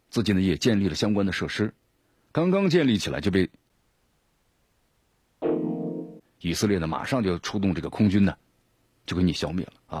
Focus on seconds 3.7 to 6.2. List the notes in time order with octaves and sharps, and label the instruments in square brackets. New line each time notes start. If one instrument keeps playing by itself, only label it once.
[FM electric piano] D#3 F3 A3 A#3 C4 D#4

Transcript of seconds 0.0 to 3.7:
自己呢也建立了相关的设施。刚刚建立起来就被